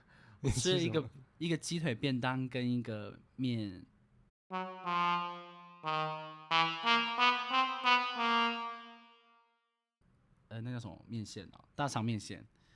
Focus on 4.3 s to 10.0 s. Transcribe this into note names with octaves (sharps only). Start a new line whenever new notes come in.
F#3
F3
D#3
E3
A#3
B3
C4
B3
A#3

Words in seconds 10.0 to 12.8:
呃，那叫什么面线哦，大肠面线，